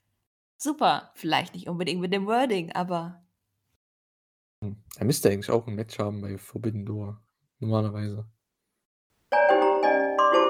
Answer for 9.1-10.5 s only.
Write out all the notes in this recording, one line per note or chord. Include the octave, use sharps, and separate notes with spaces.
C#5 D5 G#5 A#5
D#4 G4 C5 G5
G4 A#5
C#4 D5 D#5 G#5
D5 C6 D6
E4 F#4 G4 C5 A5 D6